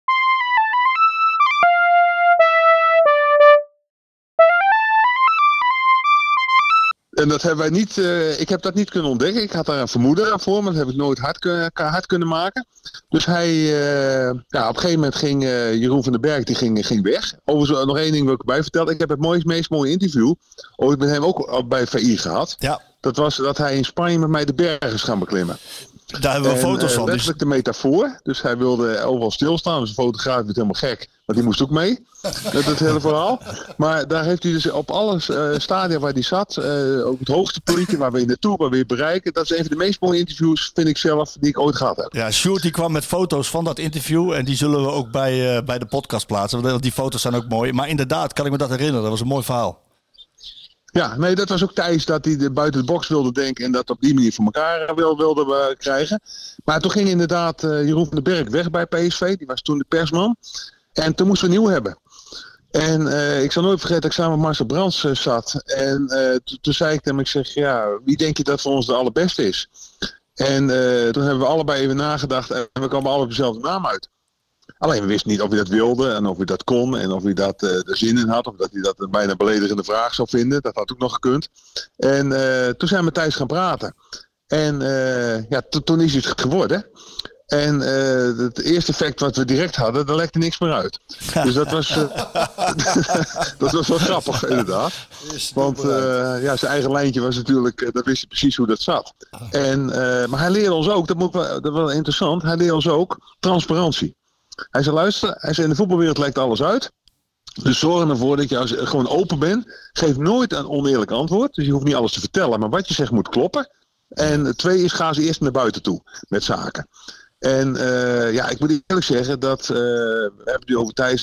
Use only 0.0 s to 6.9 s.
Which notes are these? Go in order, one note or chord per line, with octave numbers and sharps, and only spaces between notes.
C6
B5
A5
B5
C6
E6
D6
C6
D6
F5
E5
D5
D5
E5
F5
G5
A5
B5
C6
E6
D6
B5
C6
D6
C6
C6
D6
E6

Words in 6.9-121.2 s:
en dat hebben wij niet, eh, ik heb dat niet kunnen ontdekken. Ik had daar een vermoeden aan voor, maar dat heb ik nooit hard, kun- hard kunnen maken. Dus hij, eh, ja, op een gegeven moment ging eh, Jeroen van den Berg die ging, ging weg. Overigens nog één ding wil ik erbij vertellen. Ik heb het mooist, meest mooie interview ooit met hem ook al bij VI gehad. ja, Dat was dat hij in Spanje met mij de bergen is gaan beklimmen. Daar hebben we En, foto's eh, van. Dus, letterlijk de metafoor. Dus hij wilde overal stilstaan. Dus de fotograaf werd helemaal gek. Want die moest ook mee. Met het hele verhaal. Maar daar heeft hij dus op alle eh, stadia waar hij zat. eh, ook het hoogtepuntje waar we in naartoe, waar we weer bereiken. Dat is een van de meest mooie interviews, vind ik zelf, die ik ooit gehad heb. Ja, Sjoerd die kwam met foto's van dat interview. En die zullen we ook bij, bij de podcast plaatsen. Want die foto's zijn ook mooi. Maar inderdaad, kan ik me dat herinneren. Dat was een mooi verhaal. Ja, nee, dat was ook Thijs dat hij buiten de box wilde denken. En dat op die manier voor elkaar eh, wil, wilde eh, krijgen. Maar toen ging inderdaad eh, Jeroen van den Berg weg bij PSV. Die was toen de persman. En toen moesten we nieuw hebben. En ik zal nooit vergeten dat ik samen met Marcel Brands zat. En toen zei ik hem, ik zeg, ja, wie denk je dat voor ons de allerbeste is? En toen hebben we allebei even nagedacht en we kwamen allemaal op dezelfde naam uit. Alleen we wisten niet of hij dat wilde en of hij dat kon en of hij dat eh, er zin in had. Of dat hij dat een bijna beledigende vraag zou vinden. Dat had ook nog gekund. En eh, toen zijn we met Thijs gaan praten. En eh, ja, to- toen is het geworden. En het eerste effect wat we direct hadden, daar lekte niks meer uit. Dus dat was, dat was wel grappig, inderdaad. Want ja, zijn eigen lijntje was natuurlijk, dat wist hij precies hoe dat zat. En, eh, maar hij leerde ons ook, dat, moet dat is wel interessant, hij leerde ons ook transparantie. Hij zei, luister, hij zei, in de voetbalwereld lijkt alles uit. Dus zorg ervoor dat je als gewoon open bent. Geef nooit een oneerlijk antwoord. Dus je hoeft niet alles te vertellen, maar wat je zegt moet kloppen. En twee is, ga ze eerst naar buiten toe met zaken. En eh, ja, ik moet eerlijk zeggen dat, eh, we hebben het nu over Thijs